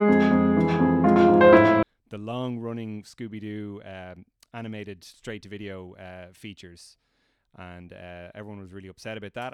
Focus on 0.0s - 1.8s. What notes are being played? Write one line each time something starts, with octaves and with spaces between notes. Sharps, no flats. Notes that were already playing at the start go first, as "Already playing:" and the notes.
Already playing: G#3 G#4
F2
F2
E3
F2
G#3 F4
F4
G#2
C5
A2 E4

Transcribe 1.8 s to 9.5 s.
the long running Scooby Doo um, animated straight to video uh, features. And uh, everyone was really upset about that.